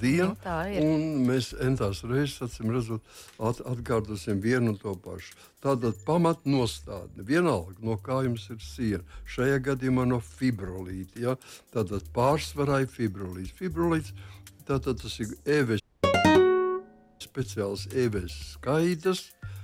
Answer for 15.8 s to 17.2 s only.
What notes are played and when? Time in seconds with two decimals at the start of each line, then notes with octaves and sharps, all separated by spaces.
16.04 C#5
16.14 F5
16.24 D#4
16.35 F#4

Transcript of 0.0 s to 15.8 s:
diena. Nu, tā ir. Un mēs entās reizes, acīm redzot, at, atkārtosim vienu un to pašu. Tātad pamatnostādne, vienalga, no kā jums ir siena. Šajā gadījumā no fibrolīta. Ja? Tātad pārsvarā ir fibrolīts. Fibrolīts tātad tas ir EV